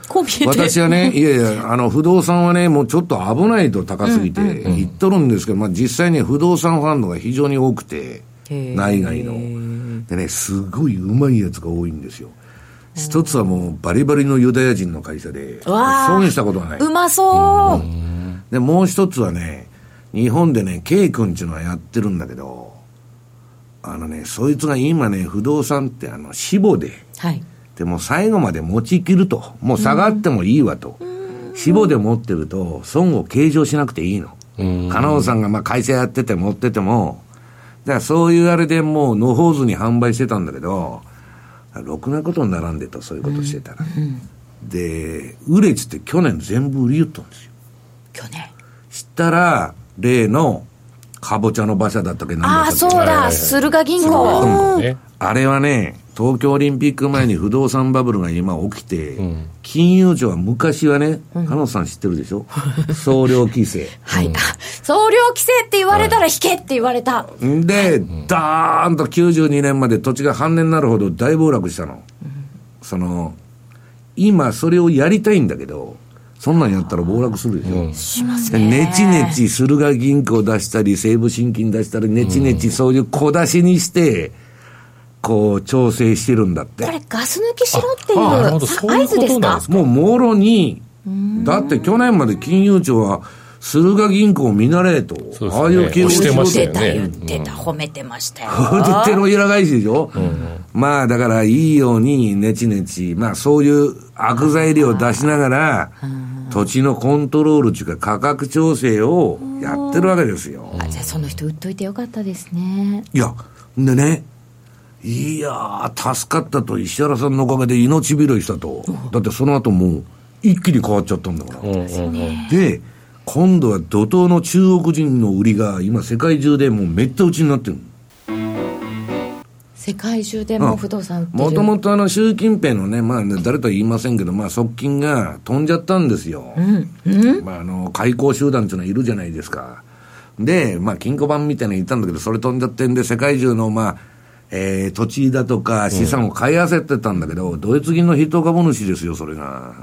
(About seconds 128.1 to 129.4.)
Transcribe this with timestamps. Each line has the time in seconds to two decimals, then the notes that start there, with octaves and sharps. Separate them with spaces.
128.28 A2 E4
128.55 F#3 B3 D4
128.81 A2
129.08 F#3 B3 D4